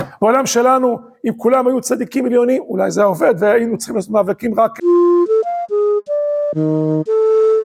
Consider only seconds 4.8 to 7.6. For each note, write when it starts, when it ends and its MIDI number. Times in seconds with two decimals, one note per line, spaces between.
4.81 5.27 65
5.28 5.44 69
5.44 5.64 77
5.70 5.98 68
6.08 6.52 74
6.55 7.02 51
7.07 7.59 69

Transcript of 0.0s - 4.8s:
בעולם שלנו, אם כולם היו צדיקים עליונים, אולי זה עובד, והיינו צריכים לעשות מאבקים רק